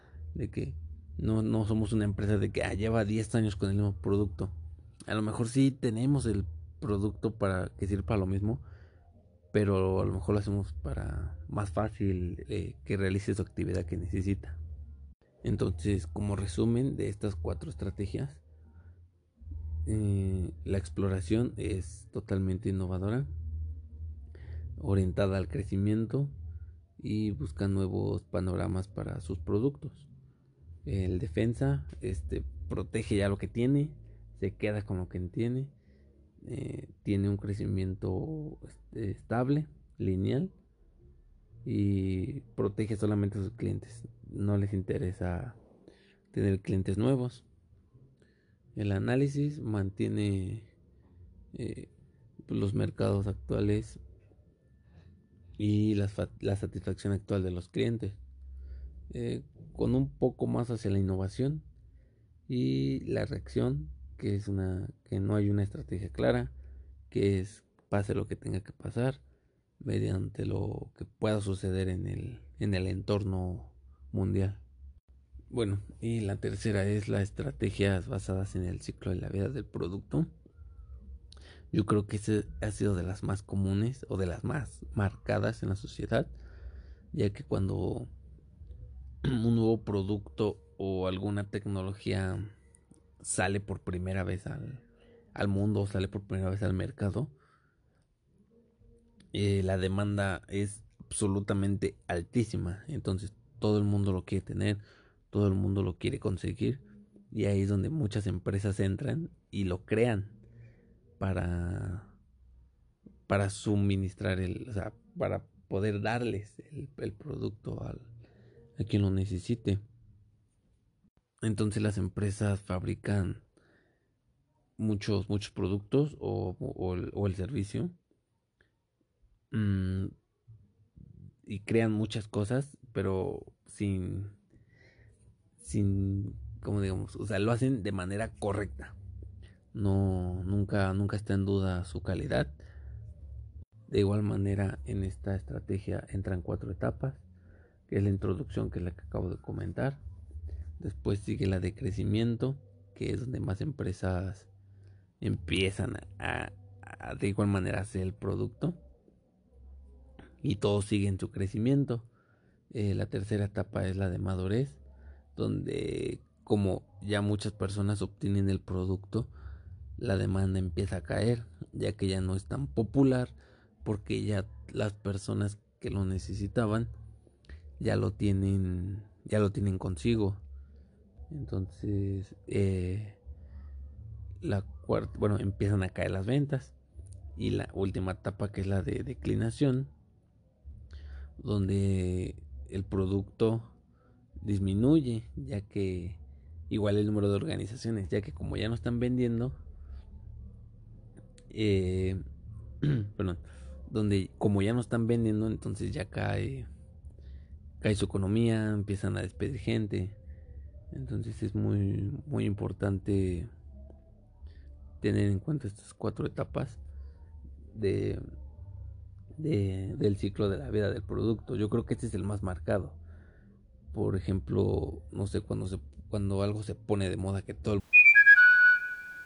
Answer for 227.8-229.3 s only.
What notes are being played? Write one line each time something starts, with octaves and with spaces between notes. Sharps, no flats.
D#7
D7
G#6
G#6
F#6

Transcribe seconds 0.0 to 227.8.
de que no, no, somos una empresa de que ah, lleva 10 años con el mismo producto. A lo mejor sí tenemos el producto para que sirva lo mismo, pero a lo mejor lo hacemos para más fácil eh, que realice su actividad que necesita. Entonces, como resumen de estas cuatro estrategias, eh, la exploración es totalmente innovadora, orientada al crecimiento y busca nuevos panoramas para sus productos. El defensa este, protege ya lo que tiene, se queda con lo que tiene, eh, tiene un crecimiento este, estable, lineal y protege solamente a sus clientes. No les interesa tener clientes nuevos. El análisis mantiene eh, los mercados actuales y la, satisfacción actual de los clientes. Eh, con un poco más hacia la innovación y la reacción, que es una que no hay una estrategia clara, que es pase lo que tenga que pasar mediante lo que pueda suceder en el, en el entorno mundial. Bueno, y la tercera es las estrategias basadas en el ciclo de la vida del producto. Yo creo que ese ha sido de las más comunes o de las más marcadas en la sociedad, ya que cuando un nuevo producto o alguna tecnología sale por primera vez al, al mundo sale por primera vez al mercado, eh, la demanda es absolutamente altísima. Entonces todo el mundo lo quiere tener, todo el mundo lo quiere conseguir. Y ahí es donde muchas empresas entran y lo crean para, para suministrar el, o sea, para poder darles el, producto al, a quien lo necesite. Entonces las empresas fabrican muchos, muchos productos o, el, servicio. Mm, y crean muchas cosas, pero sin, sin, como digamos, o sea, lo hacen de manera correcta. No, nunca, nunca está en duda su calidad. De igual manera, en esta estrategia entran cuatro etapas, que es la introducción, que es la que acabo de comentar. Después sigue la de crecimiento, que es donde más empresas empiezan a, de igual manera hacer el producto y todos siguen su crecimiento. Eh, la tercera etapa es la de madurez, donde como ya muchas personas obtienen el producto, la demanda empieza a caer, ya que ya no es tan popular, porque ya las personas que lo necesitaban ya lo tienen, ya lo tienen consigo. Entonces, eh, la cuarta, bueno, empiezan a caer las ventas. Y la última etapa que es la de declinación, donde el producto disminuye, ya que igual el número de organizaciones, ya que como ya no están vendiendo, eh, perdón, donde como ya no están vendiendo, entonces ya cae, cae su economía, empiezan a despedir gente, entonces es muy, muy importante tener en cuenta estas cuatro etapas de del ciclo de la vida del producto. Yo creo que este es el más marcado. Por ejemplo, no sé, cuando, se, cuando algo se pone de moda que todo el